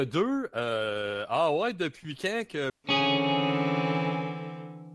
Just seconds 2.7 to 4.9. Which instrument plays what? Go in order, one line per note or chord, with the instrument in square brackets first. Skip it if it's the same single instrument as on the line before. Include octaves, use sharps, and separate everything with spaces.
[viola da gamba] D3 E3 C4 [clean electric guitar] C#4 G#4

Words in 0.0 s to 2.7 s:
deux, euh, ah ouais, depuis quand que